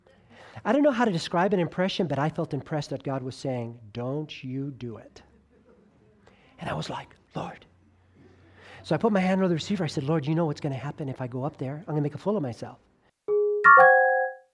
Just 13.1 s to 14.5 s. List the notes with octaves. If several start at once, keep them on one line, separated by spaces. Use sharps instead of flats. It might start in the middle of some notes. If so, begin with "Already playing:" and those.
G#4
C#6 D6 F6 A6 A#6
C5 F#5 G5 G#6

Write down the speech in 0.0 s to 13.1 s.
I don't know how to describe an impression, but I felt impressed that God was saying, Don't you do it. And I was like, Lord. So I put my hand on the receiver. I said, Lord, you know what's going to happen if I go up there? I'm going to make a fool of myself.